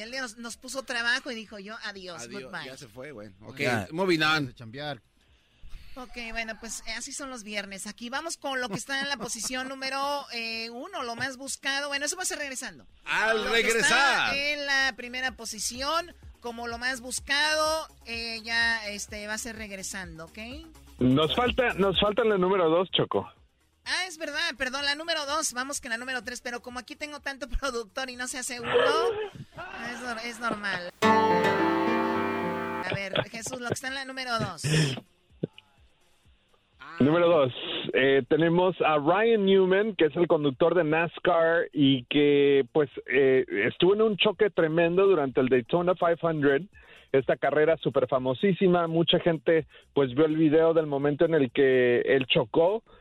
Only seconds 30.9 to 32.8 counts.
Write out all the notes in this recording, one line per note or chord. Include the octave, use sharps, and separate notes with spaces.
G2 A3
F3
G3
E4
A#3
G2
F3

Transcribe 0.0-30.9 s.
Él nos, nos puso trabajo y dijo yo, adiós, Adiós, goodbye. ya se fue, güey. Ok, Ya. moving on. Ok, bueno, pues eh, así son los viernes. Aquí vamos con lo que está en la posición número eh, uno, lo más buscado. Bueno, eso va a ser regresando. Al Lo que regresar. está en la primera posición, como lo más buscado, eh, ya este va a ser regresando, ¿ok? Nos falta, nos falta la número dos, Choco. Ah, es verdad, perdón, la número dos, vamos que la número tres, pero como aquí tengo tanto productor y no se hace uno, es, nor- es normal.